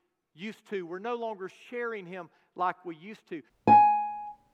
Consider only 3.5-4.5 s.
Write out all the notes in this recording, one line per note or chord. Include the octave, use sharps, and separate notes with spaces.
G#5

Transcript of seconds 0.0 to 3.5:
used to. We're no longer sharing Him like we used to.